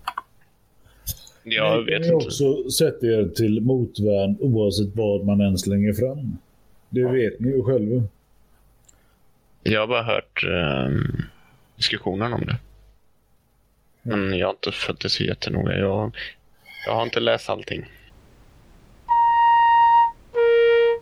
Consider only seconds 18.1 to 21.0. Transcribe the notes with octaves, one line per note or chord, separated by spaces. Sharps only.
A#5
A#4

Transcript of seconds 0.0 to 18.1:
Jag Ni vet inte. också sett er till motvärn oavsett vad man än slänger fram. Det vet ni ju själva. Jag har bara hört um, diskussionen om det. Men jag har inte följt det så jättenoga. Jag, jag har inte läst allting.